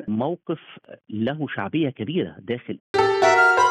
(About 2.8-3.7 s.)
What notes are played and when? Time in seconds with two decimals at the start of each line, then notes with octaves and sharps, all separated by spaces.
2.94 G4 A4
3.22 F#4 A#4 E5
3.37 F6
3.57 C5 B5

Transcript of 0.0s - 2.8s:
موقف له شعبية كبيرة داخل